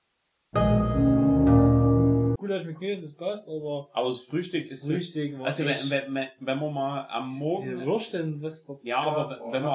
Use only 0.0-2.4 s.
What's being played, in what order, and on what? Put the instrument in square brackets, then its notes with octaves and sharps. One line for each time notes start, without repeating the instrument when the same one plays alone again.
[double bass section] A#1 B2 D#3 [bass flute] G#3 [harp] G#4 D#5
[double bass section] D2 B2 D#3 [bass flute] C#4
[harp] A#2
[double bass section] E3